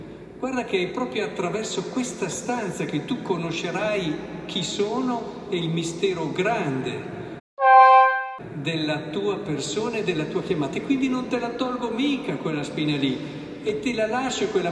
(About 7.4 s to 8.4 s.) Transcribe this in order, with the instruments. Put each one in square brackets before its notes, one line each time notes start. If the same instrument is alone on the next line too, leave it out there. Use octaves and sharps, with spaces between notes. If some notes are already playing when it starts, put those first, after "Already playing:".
[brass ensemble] C5 G5